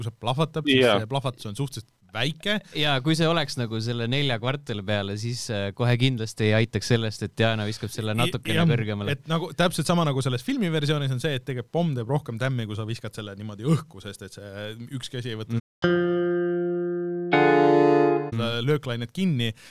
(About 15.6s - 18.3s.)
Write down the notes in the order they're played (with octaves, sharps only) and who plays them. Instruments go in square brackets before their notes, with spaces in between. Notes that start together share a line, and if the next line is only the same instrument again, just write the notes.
[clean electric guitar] F3
[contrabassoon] D3 [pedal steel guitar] F4 G#4 F#5